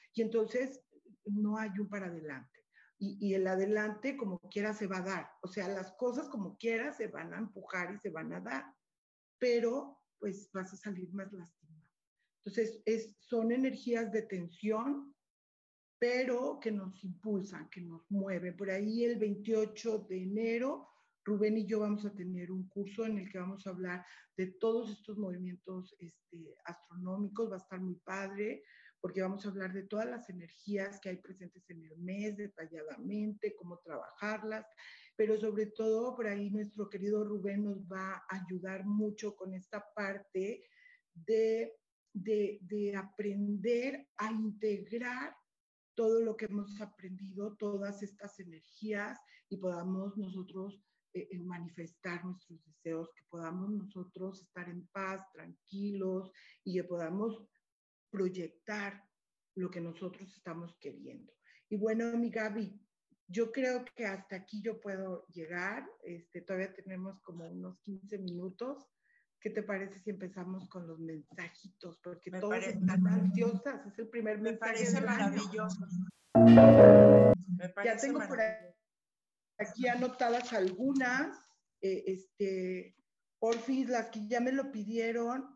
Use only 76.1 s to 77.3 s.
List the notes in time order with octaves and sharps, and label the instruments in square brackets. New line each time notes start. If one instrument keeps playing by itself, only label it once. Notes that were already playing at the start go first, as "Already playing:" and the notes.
[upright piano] A#2 E5
C#5 E5
G#3 B4 D#5